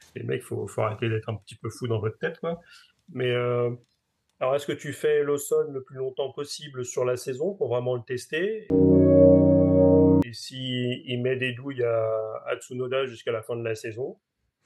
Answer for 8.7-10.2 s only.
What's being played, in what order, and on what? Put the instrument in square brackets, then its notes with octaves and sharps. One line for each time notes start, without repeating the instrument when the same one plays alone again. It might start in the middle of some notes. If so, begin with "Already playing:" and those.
Already playing: [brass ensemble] F#2 D#3
C#5
C#5
C#5
A#4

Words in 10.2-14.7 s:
Et si il met des douilles à, à Tsunoda jusqu'à la fin de la saison